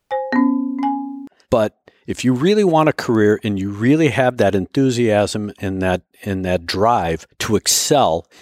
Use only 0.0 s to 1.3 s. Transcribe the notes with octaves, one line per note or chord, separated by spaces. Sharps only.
C5 G#5
B3 C#4
C#4 G#5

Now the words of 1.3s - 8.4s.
But if you really want a career and you really have that enthusiasm and that and that drive to excel